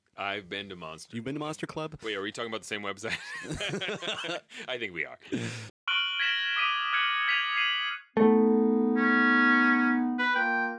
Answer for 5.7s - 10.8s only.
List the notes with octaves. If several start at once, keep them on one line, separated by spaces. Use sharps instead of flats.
C#6 F6 F#6 D7 F#7 G7
G#6 A#6 B6 D7 E7 G7
D6 D#6 B6 D#7
F6 F#6 G#6 C#7 F#7 G7
G#6 B6 D#7 F7
C7 D#7 F#7
A3 B3 D#4
C#4
B4
A#3 F4 A#4 G5